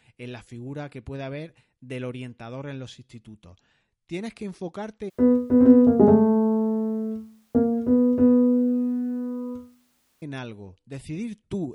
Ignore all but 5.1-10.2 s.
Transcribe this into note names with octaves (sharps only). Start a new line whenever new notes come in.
B3
B3
C4
B3
A#3
G#3
A3
A#3
B3
B3